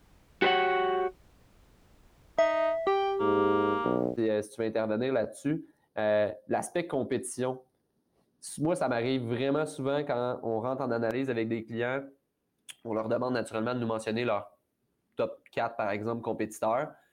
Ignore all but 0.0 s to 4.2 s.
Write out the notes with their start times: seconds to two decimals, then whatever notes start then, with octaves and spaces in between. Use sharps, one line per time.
0.42 F#4 G4 C5 C#5 F#5
2.39 D#4 E5
2.87 G4 G5
3.20 G#2 A#3
3.85 B1